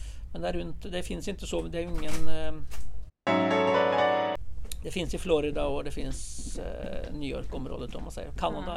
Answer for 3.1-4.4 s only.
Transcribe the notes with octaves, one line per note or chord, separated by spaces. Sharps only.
G#2 F#3 C#4 C#5 E5
A4 C#5
C#5
B4 D5
G#5
D5 F#5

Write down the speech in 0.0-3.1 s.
Men där runt, det finns inte så, det är ingen eh,